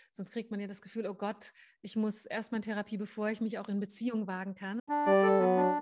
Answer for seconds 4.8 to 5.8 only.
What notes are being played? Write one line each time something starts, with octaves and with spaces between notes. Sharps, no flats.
D4
G3 D5
A4
F#3 B3
D4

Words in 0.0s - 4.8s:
sonst kriegt man ja das Gefühl, oh Gott, ich muss erstmal in Therapie, bevor ich mich auch in Beziehung wagen kann.